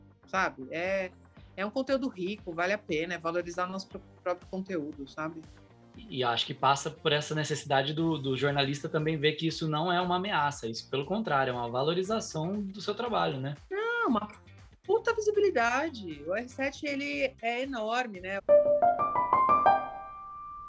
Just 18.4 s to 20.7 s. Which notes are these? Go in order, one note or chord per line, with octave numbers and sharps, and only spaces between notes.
D5
D5
F5
D6
B5
C6
D6
G5